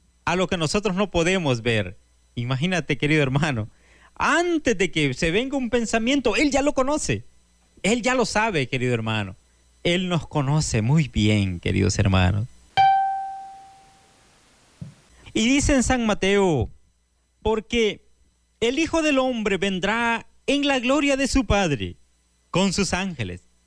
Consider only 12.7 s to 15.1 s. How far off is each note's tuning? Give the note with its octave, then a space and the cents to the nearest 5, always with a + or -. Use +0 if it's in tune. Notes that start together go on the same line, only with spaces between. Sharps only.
G5 -10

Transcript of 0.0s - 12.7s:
a lo que nosotros no podemos ver. Imagínate, querido hermano, antes de que se venga un pensamiento, Él ya lo conoce. Él ya lo sabe, querido hermano. Él nos conoce muy bien, queridos hermanos.